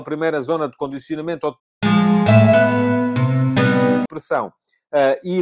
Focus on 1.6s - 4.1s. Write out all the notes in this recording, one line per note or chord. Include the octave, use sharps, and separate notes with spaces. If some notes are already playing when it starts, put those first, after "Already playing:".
F3 G#3
A2 E5
B3
C3
G3 B3 D#4